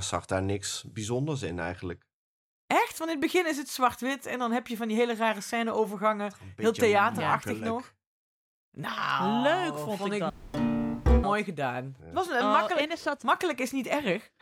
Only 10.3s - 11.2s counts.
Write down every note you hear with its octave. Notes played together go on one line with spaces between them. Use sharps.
A#2 D3
C2 E3 A#3 B3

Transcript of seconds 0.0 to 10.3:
zag daar niks bijzonders in eigenlijk. Echt? Want in het begin is het zwart-wit en dan heb je van die hele rare scène-overgangen. Heel theaterachtig nog. Nou, Leuk vond ik dat.